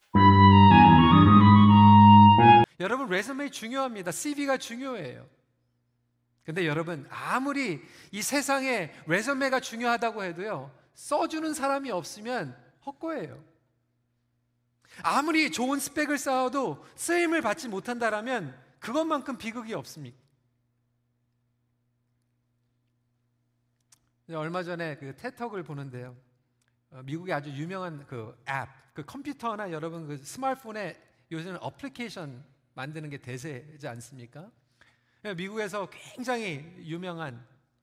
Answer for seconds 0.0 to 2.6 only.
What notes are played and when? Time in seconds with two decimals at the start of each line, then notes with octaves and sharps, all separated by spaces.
0.14 G2 B5
0.33 B5
0.52 A#5
0.70 E2 G#5
0.84 E2 A#5
0.98 E2 C#6
1.12 G2 D#6
1.26 G#2 D#6
1.41 B5
1.54 C#6
1.69 A#5
2.38 A#2 G#5